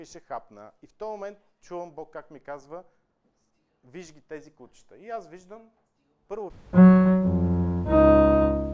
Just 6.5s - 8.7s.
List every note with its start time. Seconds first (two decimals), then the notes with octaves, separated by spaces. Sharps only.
6.74 F#3
7.24 F2
7.88 C#2 D#4